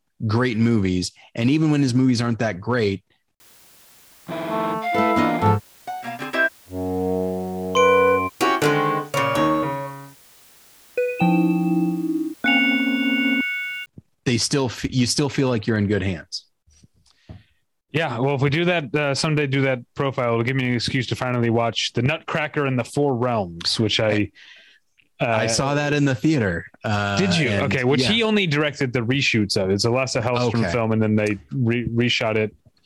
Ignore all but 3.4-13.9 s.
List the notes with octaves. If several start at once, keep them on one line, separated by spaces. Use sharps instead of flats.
F2 D#3 E4
A3
F5
A3 E4 A4 B4
E3 A#3 B3 D4 F4 D#5
G#2 F3 A4
F#5
B2 A#3 B3 F5
D3 C4 G4 G#4
C4 E4 G4 C5 D#5 E5
F#2
B4 C6 D7
C#4 E4 F#4 G4
D3 D#3 G#3 C4
A#2 C#3 C#4
D#2 D#3 D#4 C#5
C#3
B4 D#7
F3 C#4 D#4 E4 G5 E7
A#3 C4 C#4 F#6 C#7 F7